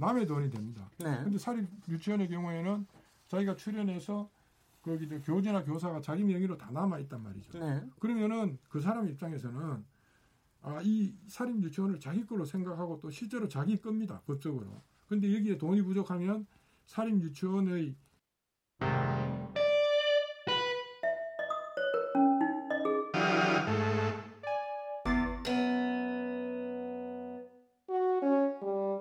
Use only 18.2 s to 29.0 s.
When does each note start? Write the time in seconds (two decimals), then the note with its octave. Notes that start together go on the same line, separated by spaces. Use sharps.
18.81 F1 G#2 C3 D#3 G3
19.56 D5
20.48 B4
21.03 E5
21.39 D#5
21.50 D#6
21.77 C#5
21.94 A#4
22.15 C#4
22.41 D#4
22.71 D#5
22.85 G#4
23.14 D3 E3 F#3 G4 F5 D#6
23.67 G#2 A3
24.43 D5 G#5
25.05 G1 E2 D6 A6 C7
25.45 F#2 B3
27.89 F#4
28.22 C#4
28.62 G3